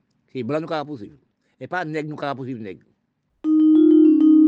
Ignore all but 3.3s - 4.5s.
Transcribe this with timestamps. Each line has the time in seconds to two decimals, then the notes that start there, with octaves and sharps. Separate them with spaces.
3.44 D#4
3.60 D#4
3.75 F4
3.91 D#4
4.05 C#4
4.21 D#4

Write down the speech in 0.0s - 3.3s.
ces blancs nous avons. Et pas nègres nous avons possible, nègres.